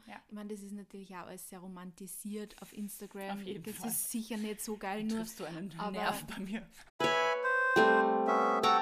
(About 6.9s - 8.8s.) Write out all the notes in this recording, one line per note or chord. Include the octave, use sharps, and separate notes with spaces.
B4 C#5 E5 G#5 B5
C5
G3 A3 C4
B3 C#4 E5
F#4 A4 G5 A5 A#5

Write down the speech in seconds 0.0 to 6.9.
Ja. Ich meine, das ist natürlich auch alles sehr romantisiert auf Instagram. Auf jeden das Fall. ist sicher nicht so geil, nur Triffst du einen aber- Nerv bei mir?